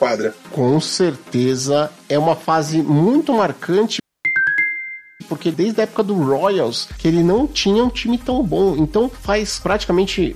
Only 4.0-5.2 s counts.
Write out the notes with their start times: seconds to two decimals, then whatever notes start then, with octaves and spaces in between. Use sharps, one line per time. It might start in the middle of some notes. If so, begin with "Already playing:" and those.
4.25 C7
4.36 G6
4.47 G#6
4.58 C7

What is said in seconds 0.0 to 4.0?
quadra. Com certeza é uma fase muito marcante,